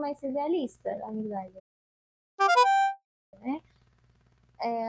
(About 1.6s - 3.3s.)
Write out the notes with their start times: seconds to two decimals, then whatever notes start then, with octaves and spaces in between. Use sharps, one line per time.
2.40 G4
2.48 F5
2.56 B4
2.64 G5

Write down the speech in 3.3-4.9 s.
né? É,